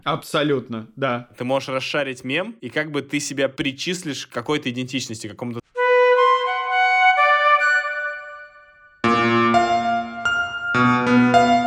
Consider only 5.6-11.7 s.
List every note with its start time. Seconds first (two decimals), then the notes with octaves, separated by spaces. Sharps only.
5.76 B4
6.17 C6
6.46 F#5
6.70 F#5
7.17 D5
7.60 F#6
9.04 A#2
9.54 F5
10.25 F6
10.74 B2
11.07 B3
11.34 F5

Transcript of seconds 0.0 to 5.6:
Абсолютно, да. Ты можешь расшарить мем, и как бы ты себя причислишь к какой-то идентичности, к какому-то